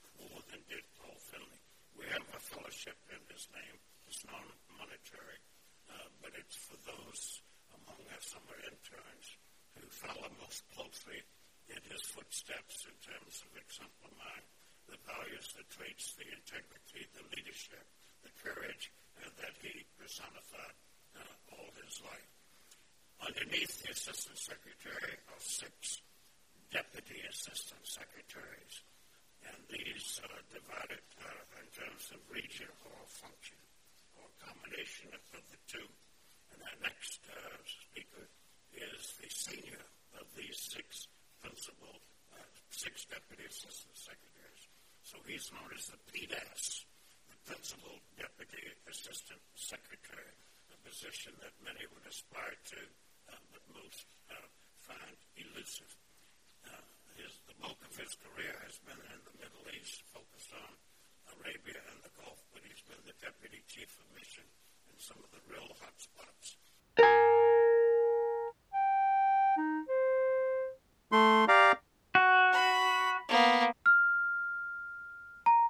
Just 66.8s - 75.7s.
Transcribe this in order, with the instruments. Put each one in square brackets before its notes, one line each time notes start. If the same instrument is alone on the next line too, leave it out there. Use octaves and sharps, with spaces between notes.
[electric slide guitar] A#4 G#5
[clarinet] G5
D#4
C5
[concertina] A3 C6
G4 D5 F5 A#5
[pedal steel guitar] F#4
[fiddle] B5
A#3 B3
[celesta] F6
A#5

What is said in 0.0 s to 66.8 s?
more than did Paul Findley. We have a fellowship in his name. It's non-monetary, uh, but it's for those among our summer interns who follow most closely in his footsteps in terms of exemplifying the values, the traits, the integrity, the leadership, the courage uh, that he personified uh, all his life. Underneath the assistant secretary are six deputy assistant secretaries, and these are divided uh, in terms of region or function, or combination of, the two. And our next uh, speaker is the senior of these six principal, uh, six deputy assistant secretaries. So he's known as the PDAS, principal deputy assistant secretary a position that many would aspire to, uh, but most uh, find elusive. Uh, his, the bulk of his career has been in the Middle East, focused on Arabia and the Gulf, but he's been the deputy chief of mission in some of the real hot spots